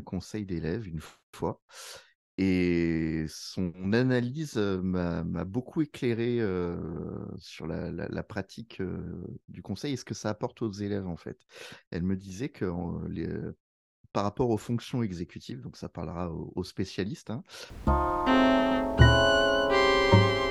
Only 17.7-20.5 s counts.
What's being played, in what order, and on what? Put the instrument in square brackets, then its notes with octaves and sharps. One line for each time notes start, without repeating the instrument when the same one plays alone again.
[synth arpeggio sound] C#2 [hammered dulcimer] F3 D#4
[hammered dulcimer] F#3 A3 G#4 [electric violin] C4
[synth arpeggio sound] D2 A#2 A#6 [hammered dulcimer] C#3 C4 E4 [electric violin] F#6
[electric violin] G4 C6
[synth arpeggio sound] G#2 F#3 A#5